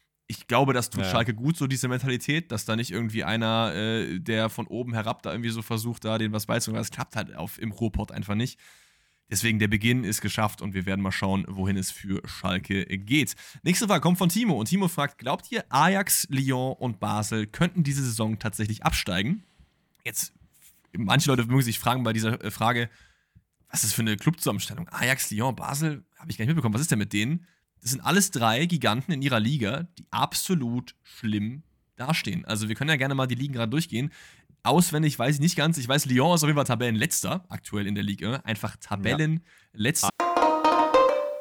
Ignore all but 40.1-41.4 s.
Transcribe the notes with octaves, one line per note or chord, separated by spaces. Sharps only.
F4
F4
D#4
D#4
F4
D#4
C5
D5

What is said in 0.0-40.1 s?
ich glaube, das tut ja. Schalke gut, so diese Mentalität, dass da nicht irgendwie einer, äh, der von oben herab da irgendwie so versucht, da den was beizubringen. Das klappt halt auf, im Ruhrpott einfach nicht. Deswegen der Beginn ist geschafft und wir werden mal schauen, wohin es für Schalke geht. Nächste Frage kommt von Timo und Timo fragt: Glaubt ihr, Ajax, Lyon und Basel könnten diese Saison tatsächlich absteigen? Jetzt, manche Leute mögen sich fragen bei dieser äh, Frage, was ist das für eine Clubzusammenstellung? Ajax, Lyon, Basel, habe ich gar nicht mitbekommen. Was ist denn mit denen? Das sind alles drei Giganten in ihrer Liga, die absolut schlimm dastehen. Also wir können ja gerne mal die Ligen gerade durchgehen. Auswendig weiß ich nicht ganz. Ich weiß, Lyon ist auf jeden Fall Tabellenletzter aktuell in der Liga. Einfach Tabellenletzter.